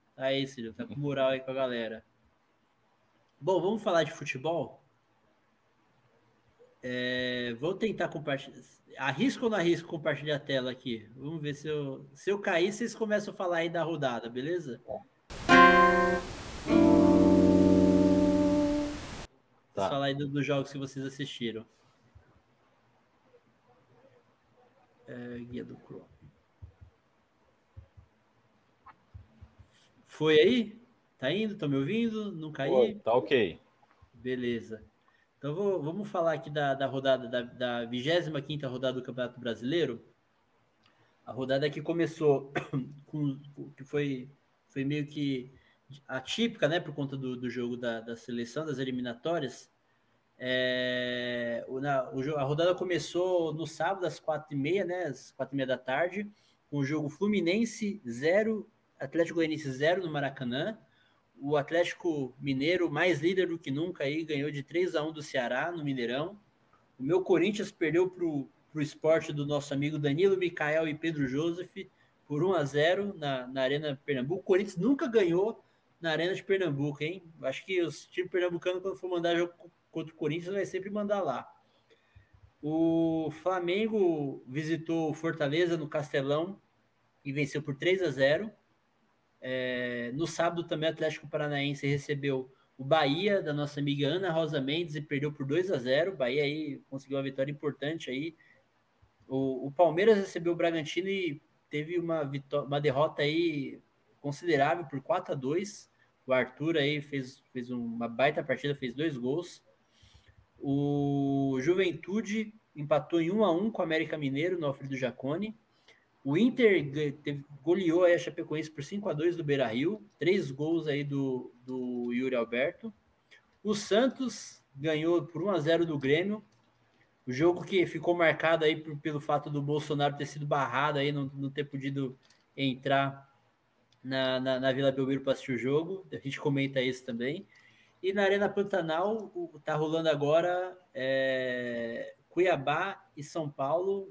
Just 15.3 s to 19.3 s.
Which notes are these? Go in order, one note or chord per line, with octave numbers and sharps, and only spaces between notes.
F#3 C4 F4
F#2 A3 A#3 D4 E4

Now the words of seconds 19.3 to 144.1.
Tá. Falar aí dos jogos que vocês assistiram. É, guia do Chrome. Foi aí? Tá indo? Tá me ouvindo? Não caí? tá ok. Beleza. Então vou, vamos falar aqui da, da rodada, da, da 25 rodada do Campeonato Brasileiro. A rodada que começou com, que foi, foi meio que atípica, né, por conta do, do jogo da, da seleção, das eliminatórias. É, o, na, o, a rodada começou no sábado, às quatro e meia, né, às quatro e meia da tarde, com o jogo Fluminense 0, Atlético Goianiense 0 no Maracanã. O Atlético Mineiro, mais líder do que nunca, aí, ganhou de 3 a 1 do Ceará no Mineirão. O meu Corinthians perdeu para o esporte do nosso amigo Danilo Micael e Pedro Joseph por 1 a 0 na, na Arena Pernambuco. O Corinthians nunca ganhou na Arena de Pernambuco, hein? Acho que os times pernambucanos, quando for mandar jogo contra o Corinthians, vai sempre mandar lá. O Flamengo visitou Fortaleza no Castelão e venceu por 3 a 0. É, no sábado também o Atlético Paranaense recebeu o Bahia, da nossa amiga Ana Rosa Mendes, e perdeu por 2 a 0. O Bahia aí conseguiu uma vitória importante aí. O, o Palmeiras recebeu o Bragantino e teve uma, uma derrota aí considerável por 4 a 2. O Arthur aí fez, fez uma baita partida, fez dois gols. O Juventude empatou em 1 a 1 com o América Mineiro no Alfredo Jacone. O Inter teve, goleou a Chapecoense por 5 a 2 do Beira-Rio, três gols aí do, do Yuri Alberto. O Santos ganhou por 1 a 0 do Grêmio. O jogo que ficou marcado aí por, pelo fato do Bolsonaro ter sido barrado aí, não, não ter podido entrar na, na, na Vila Belmiro para assistir o jogo. A gente comenta isso também. E na Arena Pantanal, tá rolando agora é, Cuiabá e São Paulo.